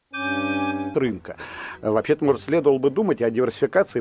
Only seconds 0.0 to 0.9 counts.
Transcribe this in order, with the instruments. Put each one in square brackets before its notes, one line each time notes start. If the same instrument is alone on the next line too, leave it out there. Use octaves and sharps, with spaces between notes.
[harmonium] G2 C#4 [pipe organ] G#5 D6 G6